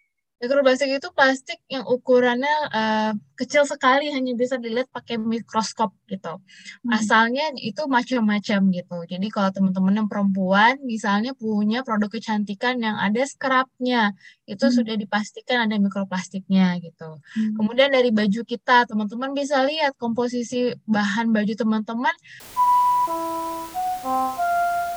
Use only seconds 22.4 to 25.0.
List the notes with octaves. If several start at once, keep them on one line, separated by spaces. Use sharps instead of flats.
B5
E4
F#5
C4
F5